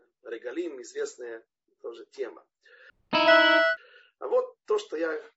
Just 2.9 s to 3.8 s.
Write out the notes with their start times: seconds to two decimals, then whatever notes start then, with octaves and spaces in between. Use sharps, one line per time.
3.13 D#4 E4
3.28 E5 F#6